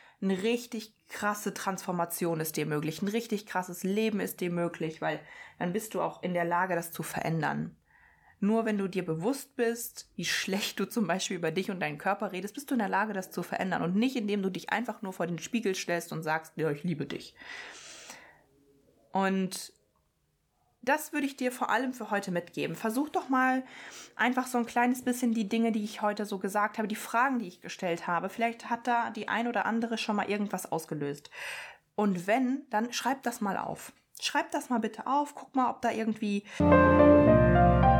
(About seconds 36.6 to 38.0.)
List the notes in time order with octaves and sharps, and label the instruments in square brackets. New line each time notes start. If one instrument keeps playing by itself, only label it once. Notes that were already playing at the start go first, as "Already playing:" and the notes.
Already playing: [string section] F2 D3 F3 G#3 D4
[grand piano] C5
D5
[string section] C2 A#2 F3 [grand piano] D#5
[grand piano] F5
G5